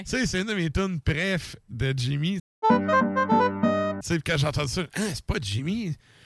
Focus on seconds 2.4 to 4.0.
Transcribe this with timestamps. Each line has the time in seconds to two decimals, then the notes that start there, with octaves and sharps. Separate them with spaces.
2.63 A4
2.69 G2 B4
2.88 D#5
2.93 C5
3.01 G2
3.16 C5
3.29 G2 A4
3.39 B4
3.63 G2 D#5